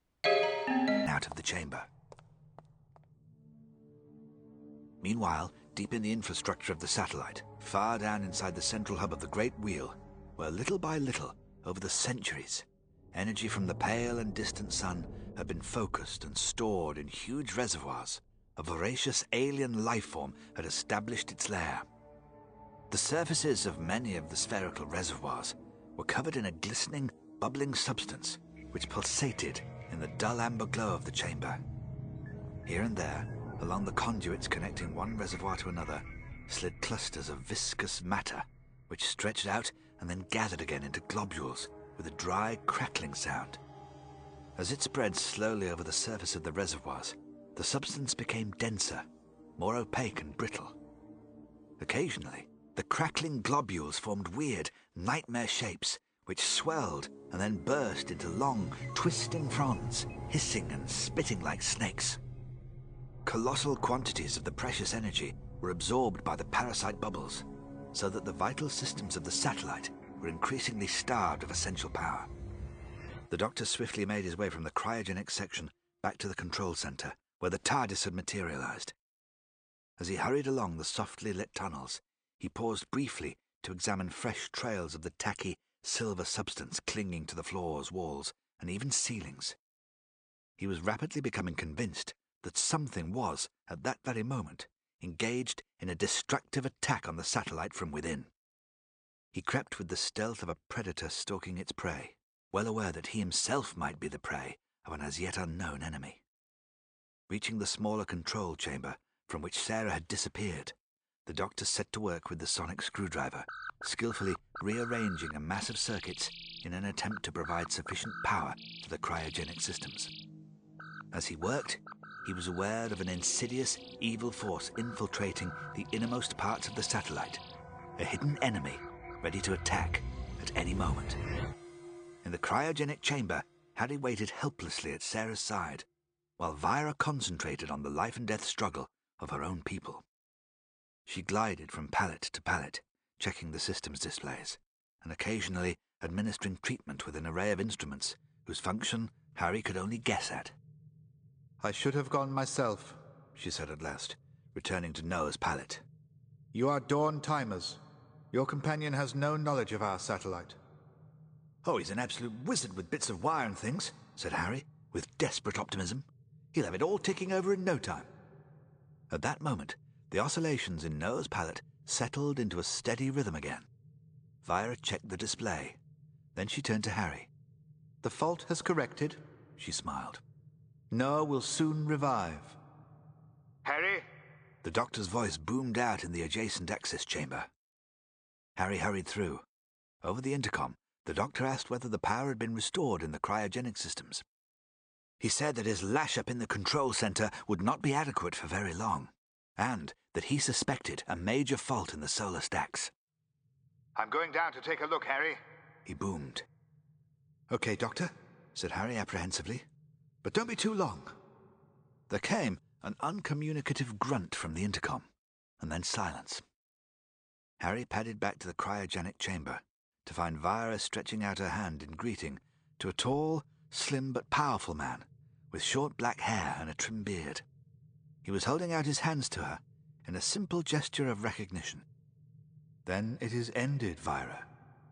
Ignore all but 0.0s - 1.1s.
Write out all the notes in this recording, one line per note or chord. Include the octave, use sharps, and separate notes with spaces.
G4 G#4 C#5 D#5 F5
A#5
B3 C4
G#3 D#5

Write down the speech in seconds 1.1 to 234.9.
out of the chamber. Meanwhile, deep in the infrastructure of the satellite, far down inside the central hub of the Great Wheel, where little by little, over the centuries, energy from the pale and distant sun had been focused and stored in huge reservoirs. A voracious alien life form had established its lair. The surfaces of many of the spherical reservoirs were covered in a glistening, bubbling substance which pulsated in the dull amber glow of the chamber. Here and there, along the conduits connecting one reservoir to another, slid clusters of viscous matter which stretched out and then gathered again into globules with a dry, crackling sound. As it spread slowly over the surface of the reservoirs, the substance became denser, more opaque and brittle. Occasionally, the crackling globules formed weird, nightmare shapes which swelled and then burst into long, twisting fronds, hissing and spitting like snakes. Colossal quantities of the precious energy were absorbed by the parasite bubbles, so that the vital systems of the satellite were increasingly starved of essential power. The doctor swiftly made his way from the cryogenic section back to the control center, where the TARDIS had materialized. As he hurried along the softly lit tunnels, he paused briefly to examine fresh trails of the tacky, silver substance clinging to the floors, walls, and even ceilings. He was rapidly becoming convinced that something was, at that very moment, engaged in a destructive attack on the satellite from within. He crept with the stealth of a predator stalking its prey, well aware that he himself might be the prey of an as yet unknown enemy. Reaching the smaller control chamber from which Sarah had disappeared, the doctor set to work with the sonic screwdriver, skillfully rearranging a mass of circuits in an attempt to provide sufficient power to the cryogenic systems. As he worked, he was aware of an insidious, evil force infiltrating the innermost parts of the satellite, a hidden enemy ready to attack at any moment. In the cryogenic chamber, Harry waited helplessly at Sarah's side, while Vira concentrated on the life and death struggle of her own people. She glided from pallet to pallet, checking the system's displays, and occasionally administering treatment with an array of instruments whose function Harry could only guess at. I should have gone myself, she said at last, returning to Noah's pallet. You are Dawn Timers. Your companion has no knowledge of our satellite. Oh, he's an absolute wizard with bits of wire and things, said Harry, with desperate optimism. He'll have it all ticking over in no time. At that moment, the oscillations in Noah's pallet settled into a steady rhythm again. Vira checked the display. Then she turned to Harry. The fault has corrected, she smiled. Noah will soon revive. Harry? The doctor's voice boomed out in the adjacent access chamber. Harry hurried through. Over the intercom, the doctor asked whether the power had been restored in the cryogenic systems. He said that his lash up in the control center would not be adequate for very long, and that he suspected a major fault in the solar stacks. I'm going down to take a look, Harry, he boomed. Okay, Doctor, said Harry apprehensively. But don't be too long. There came an uncommunicative grunt from the intercom, and then silence. Harry padded back to the cryogenic chamber to find Vira stretching out her hand in greeting to a tall, slim but powerful man with short black hair and a trim beard. He was holding out his hands to her in a simple gesture of recognition. Then it is ended, Vira.